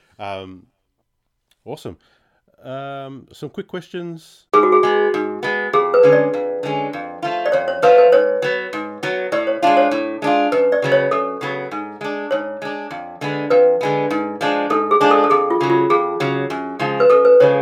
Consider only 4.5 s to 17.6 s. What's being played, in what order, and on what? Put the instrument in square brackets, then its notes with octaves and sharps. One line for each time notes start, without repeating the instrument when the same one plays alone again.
[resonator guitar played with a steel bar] G#2 [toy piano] G#4
[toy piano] F#4
G#4
[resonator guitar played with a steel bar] G#3 B3
G#2
G#3 B3
[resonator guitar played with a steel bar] F2 [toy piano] G#4
[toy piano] B4
[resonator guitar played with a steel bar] D3 G#3 C#4
[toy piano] D5
[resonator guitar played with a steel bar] F2
D3 G#3 C#4
F2
F3 A3 F4
[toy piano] D5
[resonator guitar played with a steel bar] F2 [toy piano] C#5
[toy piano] C#5
[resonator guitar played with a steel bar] F3 A3 F4 [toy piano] B4
[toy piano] B4
[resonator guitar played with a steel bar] G#2 [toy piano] C#5
[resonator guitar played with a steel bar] F#3 B3
G#2
F#3 B3
[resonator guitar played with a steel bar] A2 [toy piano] D5
[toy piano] C#5
[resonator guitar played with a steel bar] G#3 D4 F4
[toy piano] C#5
[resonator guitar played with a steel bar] A2
G#3 D4 F4
[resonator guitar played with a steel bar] F#2 [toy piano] B4
[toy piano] D5
[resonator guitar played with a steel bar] C#3 F#3 B3
[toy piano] C#5
[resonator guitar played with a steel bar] F#2 [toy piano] A4
[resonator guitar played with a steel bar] C#3 F#3 B3
G#2
G#3 D4
[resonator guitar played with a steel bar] G#2 [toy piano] C#5
[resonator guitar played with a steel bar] G#3 D4
F2
D3 G#3 B3
[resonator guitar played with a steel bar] F2 [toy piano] B4
[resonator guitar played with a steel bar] D3 G#3 B3
G#2
F3 G#3 D4
[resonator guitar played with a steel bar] G#2 [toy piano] A4
[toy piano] G#4
[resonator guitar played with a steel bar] F3 G#3 D4
[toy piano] A4
A4
[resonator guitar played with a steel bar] F2 [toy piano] G#4
[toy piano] F4
[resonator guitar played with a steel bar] C#3 F#3
[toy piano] F4
[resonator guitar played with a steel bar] F2 [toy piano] G#4
[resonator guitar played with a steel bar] C#3 F#3
F#2
C#3 F3 G#3
[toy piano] B4
[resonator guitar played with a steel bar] F#2 [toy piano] A4
[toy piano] B4
[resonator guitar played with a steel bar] C#3 F3 G#3 [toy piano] C#5